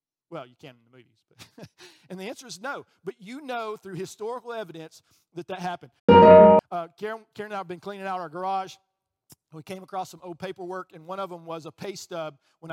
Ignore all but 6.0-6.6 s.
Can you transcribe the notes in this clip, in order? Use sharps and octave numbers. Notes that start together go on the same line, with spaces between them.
F#2 A#4
F#2 A#4 D#5
G#3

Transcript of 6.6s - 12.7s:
Uh, Karen, Karen and I have been cleaning out our garage. We came across some old paperwork, and one of them was a pay stub when